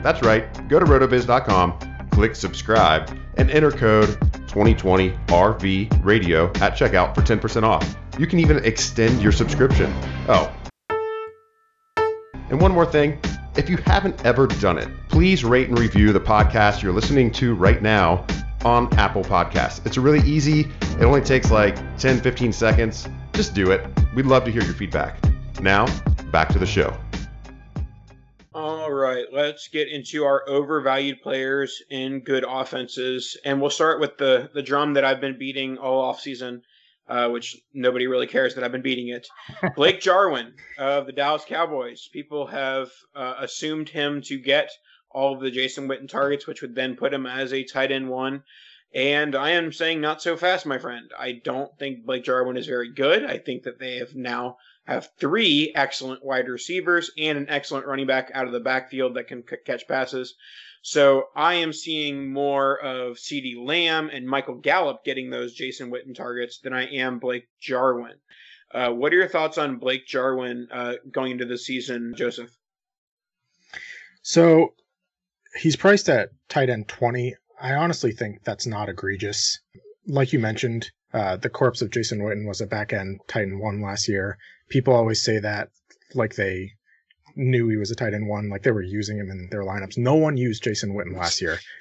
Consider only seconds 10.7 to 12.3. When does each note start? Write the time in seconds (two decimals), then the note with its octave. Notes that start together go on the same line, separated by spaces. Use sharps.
10.90 A4
11.97 A4